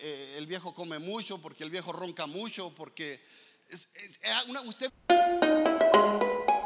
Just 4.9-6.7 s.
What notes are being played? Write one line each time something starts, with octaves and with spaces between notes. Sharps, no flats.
F4
D#4
E4
E5
G#3
B4
G#5